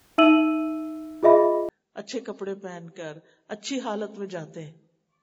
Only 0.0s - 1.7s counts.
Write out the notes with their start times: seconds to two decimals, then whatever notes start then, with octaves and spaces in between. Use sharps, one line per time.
0.18 D#4 E5 E6 D#7 F#7
1.23 F4 G#4 D#5 E5 B5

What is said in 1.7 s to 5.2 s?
اچھے کپڑے پہن کر، اچھی حالت میں جاتے ہیں،